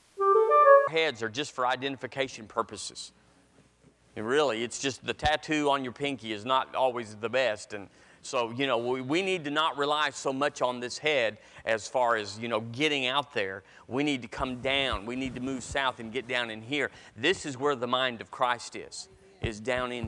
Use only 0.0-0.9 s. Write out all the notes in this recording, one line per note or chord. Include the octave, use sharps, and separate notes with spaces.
G4
A4
D5
C#5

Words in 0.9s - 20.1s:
heads are just for identification purposes. And really, it's just the tattoo on your pinky is not always the best. And so, you know, we, we need to not rely so much on this head as far as, you know, getting out there. We need to come down. We need to move south and get down in here. This is where the mind of Christ is, is down in